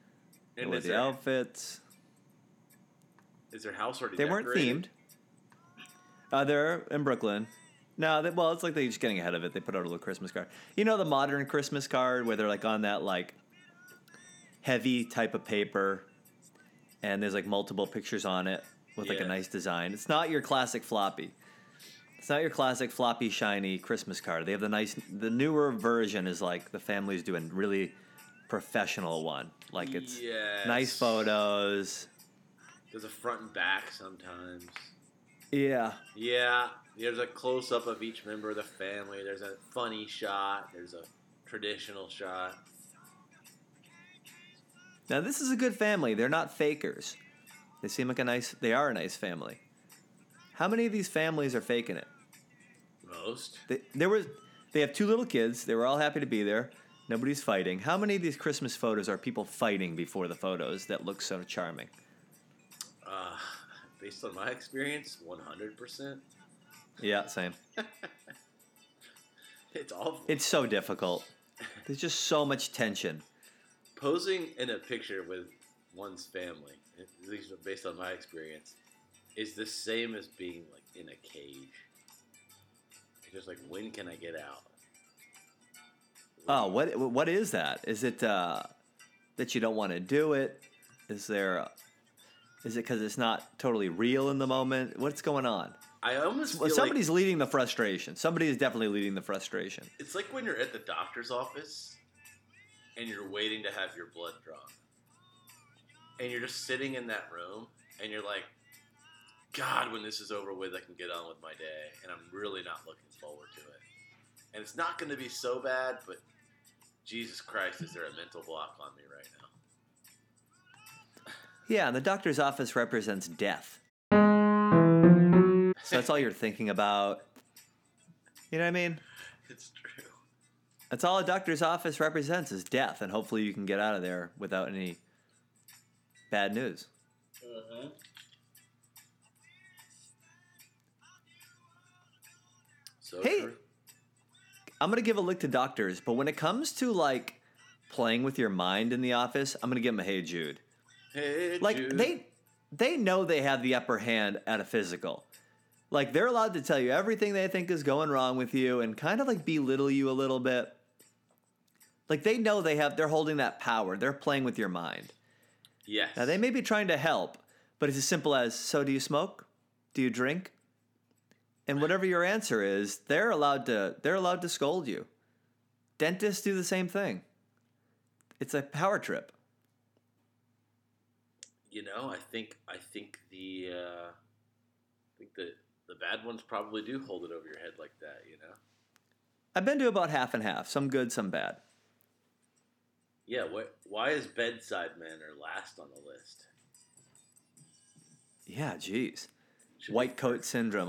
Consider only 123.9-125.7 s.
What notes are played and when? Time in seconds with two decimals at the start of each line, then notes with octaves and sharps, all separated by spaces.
124.12 G#3
124.72 E3
125.03 F3
125.33 F#3